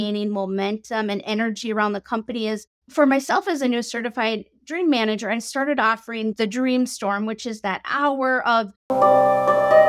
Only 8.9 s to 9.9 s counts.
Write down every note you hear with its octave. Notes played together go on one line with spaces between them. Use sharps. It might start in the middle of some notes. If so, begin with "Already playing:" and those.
Already playing: C3 G3 C4
D5
D5
D#5